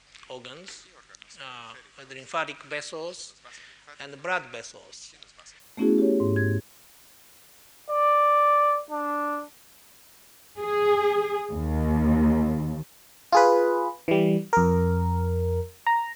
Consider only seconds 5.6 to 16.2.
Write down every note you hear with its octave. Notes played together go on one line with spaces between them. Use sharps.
A3 B3 C#4 E4 F#4 G#4
G4 C#5
G#2
G#6
D5
D4
G#4
D#2
F4 G#4 B4
E3 G3
F2 A#4
A#5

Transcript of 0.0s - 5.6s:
organs, the lymphatic vessels, and the blood vessels.